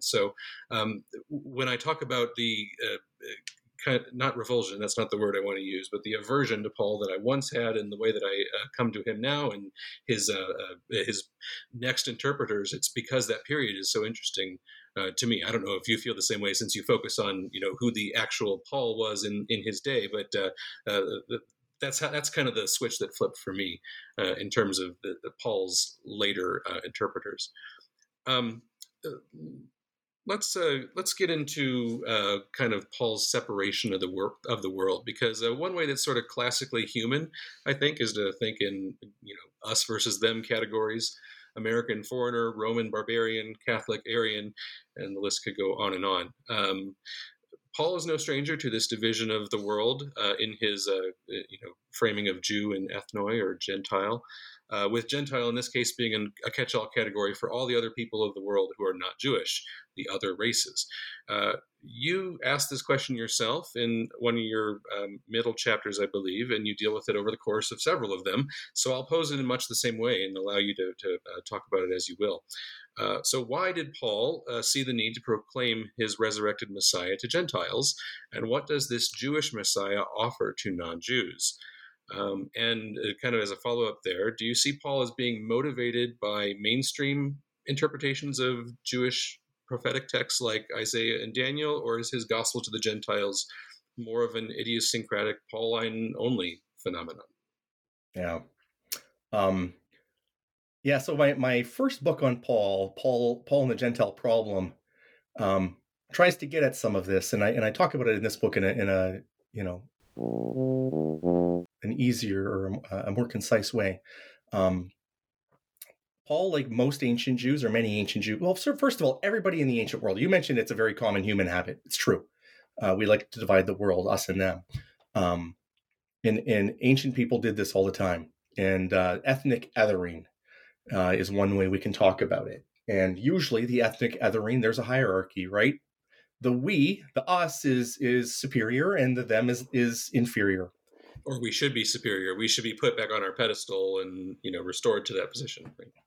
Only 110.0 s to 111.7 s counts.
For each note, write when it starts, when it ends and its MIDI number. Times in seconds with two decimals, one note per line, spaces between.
110.17 110.50 34
110.54 110.87 48
110.91 111.12 39
111.23 111.56 41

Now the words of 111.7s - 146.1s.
an easier or a more concise way. Um, Paul, like most ancient Jews or many ancient Jews, well, so first of all, everybody in the ancient world, you mentioned it's a very common human habit. It's true. Uh, we like to divide the world, us and them. Um, and, and ancient people did this all the time. And uh, ethnic othering uh, is one way we can talk about it. And usually, the ethnic othering, there's a hierarchy, right? The we, the us, is is superior, and the them is is inferior or we should be superior. We should be put back on our pedestal and you know restored to that position.